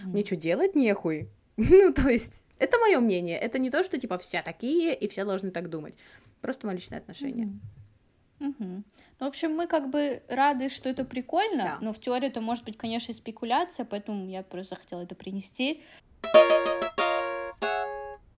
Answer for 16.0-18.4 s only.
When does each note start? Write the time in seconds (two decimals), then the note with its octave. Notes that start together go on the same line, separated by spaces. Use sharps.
16.24 E5
16.34 F4 A#4 C#5 D#5 F5
16.50 D#5
16.66 D#5
16.82 E5
16.98 F4 A#4 C#5 D#5 F5
17.62 G#4 C#5 E5 F#5